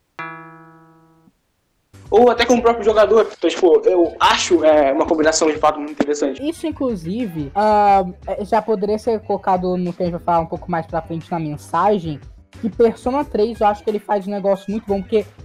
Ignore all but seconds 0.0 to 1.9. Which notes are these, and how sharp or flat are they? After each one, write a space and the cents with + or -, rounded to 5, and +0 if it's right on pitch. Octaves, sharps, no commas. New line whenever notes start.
E3 -35 E4 +40